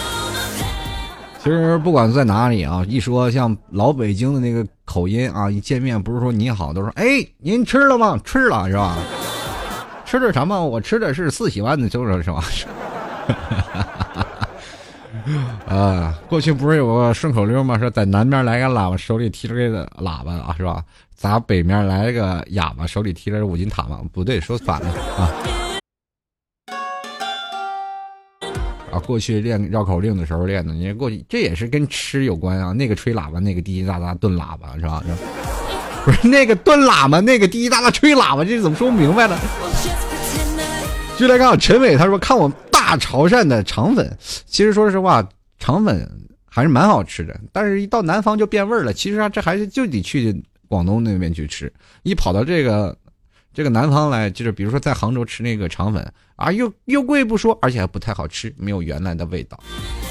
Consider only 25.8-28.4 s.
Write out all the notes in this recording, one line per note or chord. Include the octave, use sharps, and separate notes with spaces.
C#5 F#5
D5
F5 G5
G4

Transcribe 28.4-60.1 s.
啊，过去练绕口令的时候练的，你过去这也是跟吃有关啊。那个吹喇叭，那个滴滴答答炖喇叭，是吧？不是那个炖喇叭，那个滴滴答答吹喇叭，这怎么说不明白了？就来看陈伟，他说看我大潮汕的肠粉，其实说实话，肠粉还是蛮好吃的，但是一到南方就变味儿了。其实啊，这还是就得去广东那边去吃，一跑到这个。这个南方来，就是比如说在杭州吃那个肠粉啊，又又贵不说，而且还不太好吃，没有原来的味道。